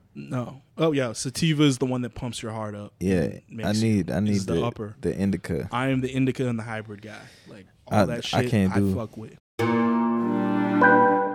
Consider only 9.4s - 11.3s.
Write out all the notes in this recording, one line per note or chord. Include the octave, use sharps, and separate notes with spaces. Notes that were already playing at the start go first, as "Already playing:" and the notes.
A#2 E3
G3 D4
B4 G5